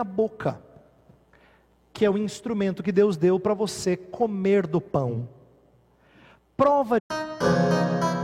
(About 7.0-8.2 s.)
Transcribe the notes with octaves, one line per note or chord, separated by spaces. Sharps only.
D#4
E2 C#3 F3 D4
D#4
E4